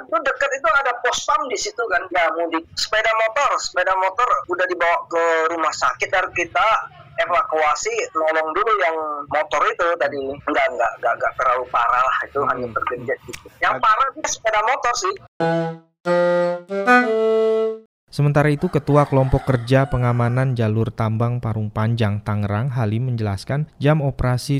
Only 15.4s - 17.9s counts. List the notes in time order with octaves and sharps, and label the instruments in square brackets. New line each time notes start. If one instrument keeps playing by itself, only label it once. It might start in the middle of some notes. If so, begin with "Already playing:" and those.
Already playing: [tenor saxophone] E3
F3
G3
B3
A3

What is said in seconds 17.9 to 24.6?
Sementara itu, Ketua Kelompok Kerja Pengamanan Jalur Tambang Parung Panjang Tangerang Halim menjelaskan jam operasi